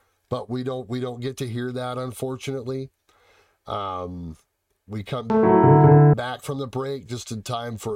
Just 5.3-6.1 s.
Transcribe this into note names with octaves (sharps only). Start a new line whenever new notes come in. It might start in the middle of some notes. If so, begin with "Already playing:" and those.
Already playing: A3
F#3 E4
D3
D3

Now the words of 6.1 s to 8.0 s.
back from the break just in time for